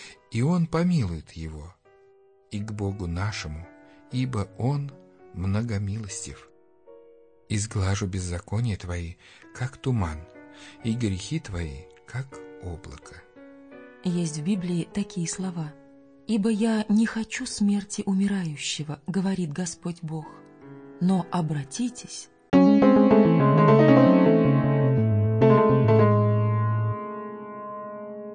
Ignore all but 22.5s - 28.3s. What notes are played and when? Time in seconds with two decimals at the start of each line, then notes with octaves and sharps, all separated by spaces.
22.53 F#3 C#4
22.67 G#3
22.82 G#3 C4
22.96 G#3
23.10 G#3 A3
23.25 E3
23.39 C#3 G#3
23.54 D#3 G#3
23.68 C#3 A3
23.79 D#4
23.88 C3 C#4
23.96 C4
24.07 F#3
24.26 E3 A3
24.45 C#3
24.64 C#3
24.83 C3
24.98 A2
25.12 G#2
25.26 A2
25.41 C3 A3
25.50 G#3
25.57 A3
25.70 C3
25.84 A2 A3
25.99 G#3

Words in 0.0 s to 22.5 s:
и Он помилует его, и к Богу нашему, ибо Он многомилостив. Изглажу беззакония твои, как туман, и грехи твои, как облако. Есть в Библии такие слова. «Ибо я не хочу смерти умирающего,— говорит Господь Бог,— но обратитесь